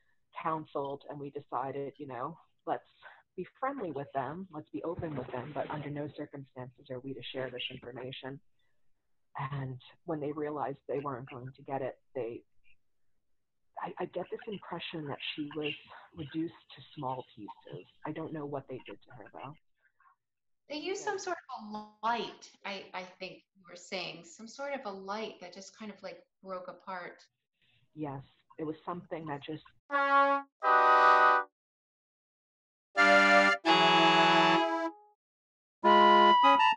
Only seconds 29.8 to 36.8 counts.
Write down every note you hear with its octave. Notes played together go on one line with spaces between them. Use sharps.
C#4
D4 F#4 G4 B4 D#5 D#6
G3 D4 D5 F5 F6
E3 F#3 E4 G#4 A5
G#3 F4 B5
C#4 D#6
A5 A#5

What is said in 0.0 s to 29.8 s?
counseled, and we decided, you know, let's be friendly with them, let's be open with them, but under no circumstances are we to share this information. And when they realized they weren't going to get it, they I, I get this impression that she was reduced to small pieces. I don't know what they did to her though. They used some sort of a light, I, I think you were saying, some sort of a light that just kind of like broke apart. Yes, it was something that just